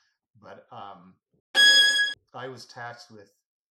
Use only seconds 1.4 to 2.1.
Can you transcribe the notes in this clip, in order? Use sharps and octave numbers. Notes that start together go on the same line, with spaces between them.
G#6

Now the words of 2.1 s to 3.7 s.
I was tasked with